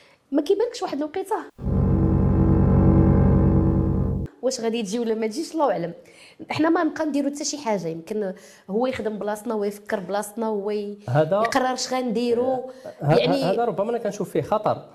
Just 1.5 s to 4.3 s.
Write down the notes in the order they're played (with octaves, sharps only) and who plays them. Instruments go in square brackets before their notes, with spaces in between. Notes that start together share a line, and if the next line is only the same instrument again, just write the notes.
[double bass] F#1 C2